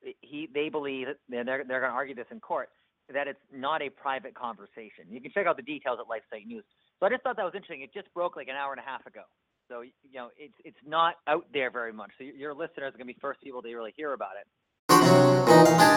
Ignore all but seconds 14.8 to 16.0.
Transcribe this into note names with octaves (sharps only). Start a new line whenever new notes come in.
D3 F3 F#4 G4 C5 B5
C3 F#3
A#2 E3 D#4
F5
G#3 D4 G4 G#4 A5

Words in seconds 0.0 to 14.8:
he they believe and they're they're going to argue this in court that it's not a private conversation. You can check out the details at LifeSite News. So I just thought that was interesting. It just broke like an hour and a half ago. So you know, it's it's not out there very much. So your listeners are going to be first people to really hear about it.